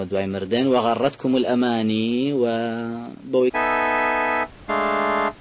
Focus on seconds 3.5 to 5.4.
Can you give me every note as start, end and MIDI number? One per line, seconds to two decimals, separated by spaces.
3.54 4.43 59
3.54 4.43 63
3.54 4.43 69
3.54 4.43 76
3.54 4.43 80
4.69 5.28 56
4.69 5.28 57
4.69 5.28 62
4.69 5.28 77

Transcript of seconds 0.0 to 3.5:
ودواي مردين وغرتكم الاماني وبوي